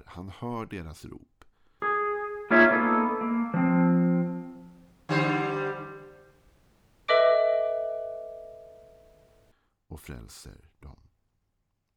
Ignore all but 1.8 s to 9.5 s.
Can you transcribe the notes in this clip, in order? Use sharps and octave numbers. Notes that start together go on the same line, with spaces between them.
G#4
A#3 D#4 F4 G#4 C#5 E5
A#3 B3 D#4 A4
A#3
F3 C4
D3 G3 C5
A4 B4 D#5 E5 D6 D7